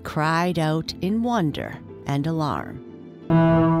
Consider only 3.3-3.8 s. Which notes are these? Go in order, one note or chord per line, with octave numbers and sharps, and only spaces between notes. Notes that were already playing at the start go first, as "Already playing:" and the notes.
Already playing: E3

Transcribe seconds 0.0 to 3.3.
cried out in wonder and alarm,